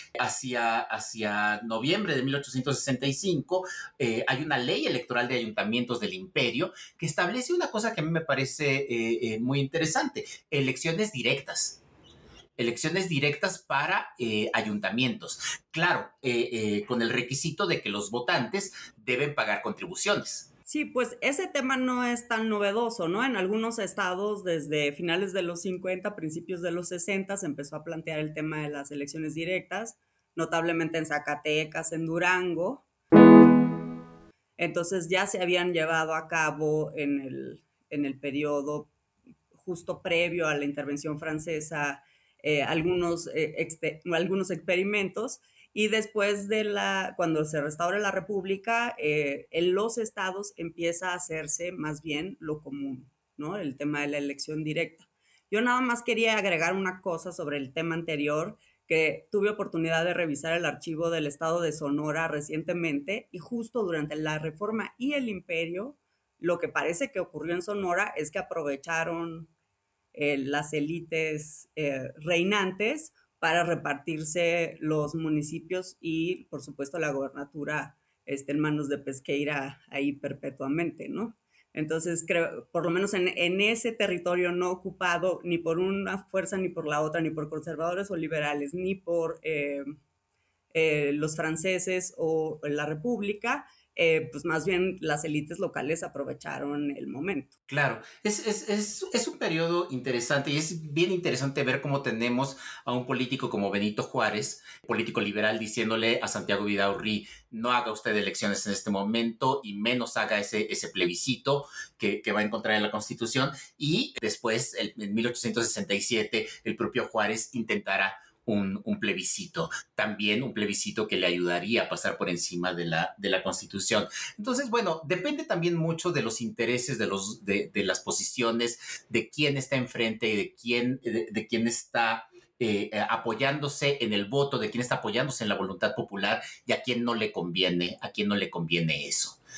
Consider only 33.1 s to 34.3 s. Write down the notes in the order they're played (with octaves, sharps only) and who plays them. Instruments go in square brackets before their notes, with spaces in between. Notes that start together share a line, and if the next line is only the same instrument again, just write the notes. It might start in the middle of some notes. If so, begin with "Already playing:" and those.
[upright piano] E3 G#3 B3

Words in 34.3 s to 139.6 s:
Entonces ya se habían llevado a cabo en el, en el periodo justo previo a la intervención francesa eh, algunos, eh, algunos experimentos y después de la, cuando se restaure la República, eh, en los estados empieza a hacerse más bien lo común, ¿no? El tema de la elección directa. Yo nada más quería agregar una cosa sobre el tema anterior, que tuve oportunidad de revisar el archivo del estado de Sonora recientemente y justo durante la reforma y el imperio, lo que parece que ocurrió en Sonora es que aprovecharon eh, las élites eh, reinantes para repartirse los municipios y, por supuesto, la gobernatura este, en manos de Pesqueira ahí perpetuamente, ¿no? Entonces, creo, por lo menos en, ese territorio no ocupado ni por una fuerza ni por la otra, ni por conservadores o liberales, ni por eh, eh, los franceses o la República, eh, pues más bien las élites locales aprovecharon el momento. Claro, es, es, es, es, un periodo interesante y es bien interesante ver cómo tenemos a un político como Benito Juárez, político liberal, diciéndole a Santiago Vidaurri, no haga usted elecciones en este momento y menos haga ese, ese plebiscito que, que va a encontrar en la Constitución. Y después, en 1867, el propio Juárez intentará un, plebiscito, también un plebiscito que le ayudaría a pasar por encima de la, de la Constitución. Entonces, bueno, depende también mucho de los intereses, de, los, de, las posiciones, de quién está enfrente y de quién, de, quién está eh, apoyándose en el voto, de quién está apoyándose en la voluntad popular y a quién no le conviene, a quién no le conviene eso.